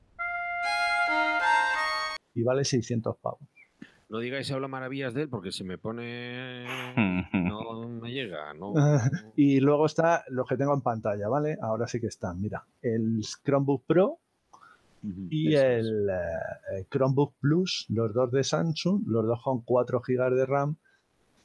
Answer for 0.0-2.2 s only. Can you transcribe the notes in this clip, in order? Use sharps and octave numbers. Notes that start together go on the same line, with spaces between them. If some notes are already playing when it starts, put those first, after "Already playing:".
F5
G#5
D#4
C5 A5 A#5
D#5 C#6